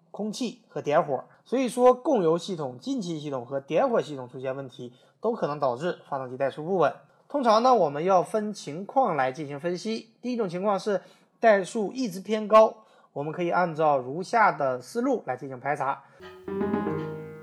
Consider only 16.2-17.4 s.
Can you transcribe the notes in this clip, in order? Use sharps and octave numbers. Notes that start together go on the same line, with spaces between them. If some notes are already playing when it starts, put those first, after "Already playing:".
Already playing: F#3
G3
G#3
G#3
D#3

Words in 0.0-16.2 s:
空气和点火。所以说，供油系统、进气系统和点火系统出现问题，都可能导致发动机怠速不稳。通常呢，我们要分情况来进行分析。第一种情况是怠速一直偏高，我们可以按照如下的思路来进行排查。